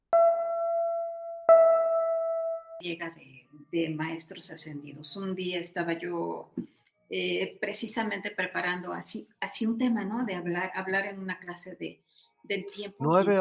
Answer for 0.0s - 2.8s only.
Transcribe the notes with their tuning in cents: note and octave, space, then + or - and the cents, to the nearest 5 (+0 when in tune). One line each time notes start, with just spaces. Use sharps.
E5 +35
E5 +0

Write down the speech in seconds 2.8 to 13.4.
llega de, maestros ascendidos. Un día estaba yo eh, precisamente preparando así, así un tema, ¿no? De hablar, hablar en una clase de, del tiempo. ¿Nueve